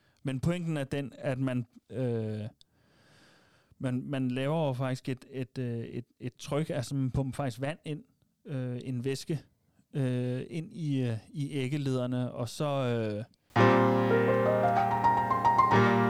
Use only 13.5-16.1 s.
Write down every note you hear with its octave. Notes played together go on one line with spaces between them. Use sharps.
A#2 G3 C4 F4
A#4
C5
D#5
F5
G5
A#5
A#5
A#5
C6
A#5
C6
A#2 G3 A#3 A#5